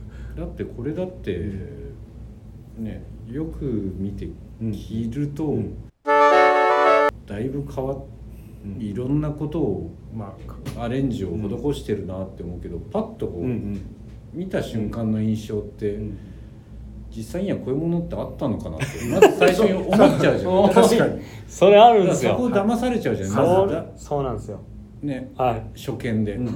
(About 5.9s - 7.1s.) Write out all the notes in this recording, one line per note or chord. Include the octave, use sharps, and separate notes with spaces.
D4 A4
D5
F#4 A4 C#5
A4 C#5
B4 D5
D4
C#5 E5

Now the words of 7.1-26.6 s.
だいぶ変わっうん。いろんなことをまあアレンジを施してるなって思うけど、パッとこう、うん。見た瞬間の印象って、うん実際にはこういうものってあったのかなってまず最初に思っちゃうじゃん。確かに。それあるんですよ。そこ騙されちゃうじゃん。そうまずだそうなんですよ。ね。はい。初見で、うん。